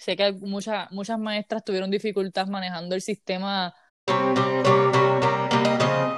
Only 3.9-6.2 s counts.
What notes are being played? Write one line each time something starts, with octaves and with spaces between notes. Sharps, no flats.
C3 G3 C4 C#5
C3 G3 C4
C3 G3 A#3 C#5
C3 G3 A#3 C#5
C3 G3 A#3
C3 G3 A#3 D#5
D#5
C#3 F3 C4 D#5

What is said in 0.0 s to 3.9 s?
Sé que muchas, muchas maestras tuvieron dificultad manejando el sistema